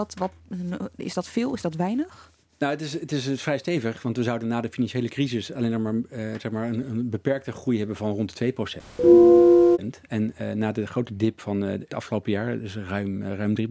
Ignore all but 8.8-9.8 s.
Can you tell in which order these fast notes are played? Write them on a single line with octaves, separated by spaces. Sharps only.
B4 F4 A#3